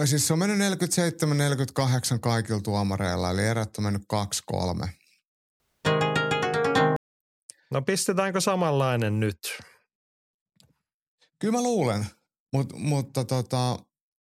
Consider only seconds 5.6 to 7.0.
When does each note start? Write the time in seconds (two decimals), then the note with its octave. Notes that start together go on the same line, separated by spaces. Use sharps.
5.85 C3 D#3 G#3 G#4
6.01 G#4
6.16 A#4
6.31 G#4
6.42 F#4
6.54 A#3
6.64 C#4
6.75 C3 D#3 G#3 C4